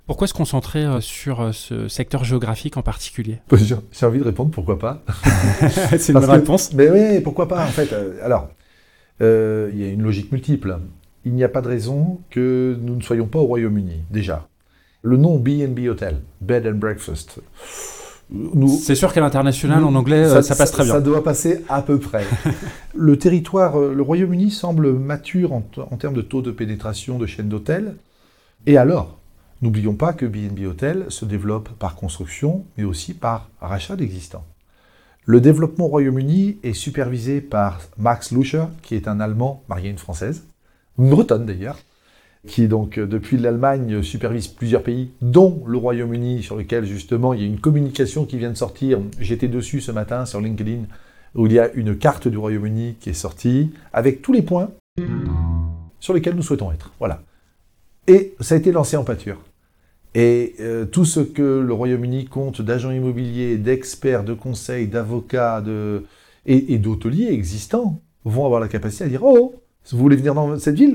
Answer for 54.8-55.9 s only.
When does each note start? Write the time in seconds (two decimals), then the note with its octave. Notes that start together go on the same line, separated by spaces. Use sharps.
54.98 F3
55.07 A#2
55.16 C#3
55.26 E2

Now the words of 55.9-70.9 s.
sur lesquels nous souhaitons être. Voilà. Et ça a été lancé en pâture. Et euh, tout ce que le Royaume-Uni compte d'agents immobiliers, d'experts, de conseils, d'avocats de... et, d'hôteliers existants vont avoir la capacité à dire Oh, vous voulez venir dans cette ville?